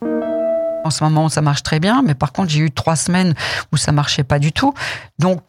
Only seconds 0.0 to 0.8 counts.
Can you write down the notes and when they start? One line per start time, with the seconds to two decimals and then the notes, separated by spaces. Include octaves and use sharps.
0.02 A#3 D#4
0.22 E5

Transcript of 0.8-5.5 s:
en ce moment, ça marche très bien. Mais par contre, j'ai eu trois semaines où ça marchait pas du tout. Donc,